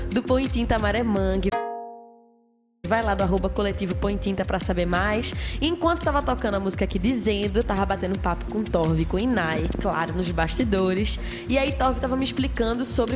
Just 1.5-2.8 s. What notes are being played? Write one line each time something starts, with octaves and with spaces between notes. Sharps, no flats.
A#3 G#4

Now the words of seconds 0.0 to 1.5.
do Põe Tinta Maré Mangue.